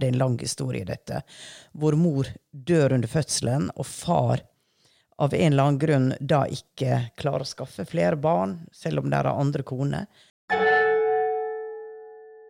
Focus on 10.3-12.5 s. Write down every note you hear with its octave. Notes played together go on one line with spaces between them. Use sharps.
A4 F#5 G#5 A6